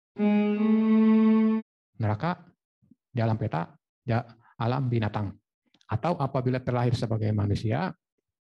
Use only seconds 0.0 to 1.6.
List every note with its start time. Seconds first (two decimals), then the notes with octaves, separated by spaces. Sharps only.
0.18 G#3
0.60 A3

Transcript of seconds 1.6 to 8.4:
neraka, di alam peta, di alam binatang. Atau apabila terlahir sebagai manusia,